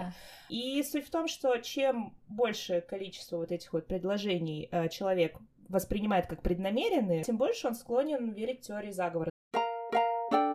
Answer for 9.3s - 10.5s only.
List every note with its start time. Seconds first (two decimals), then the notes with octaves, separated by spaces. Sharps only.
9.54 A#4 F5 A#5
9.92 A#4 F5 A#5
10.31 D4 A4 D5 G5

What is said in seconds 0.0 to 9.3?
Да. И суть в том, что чем большее количество вот этих вот предложений э, человек воспринимает как преднамеренные, тем больше он склонен верить в теории заговора.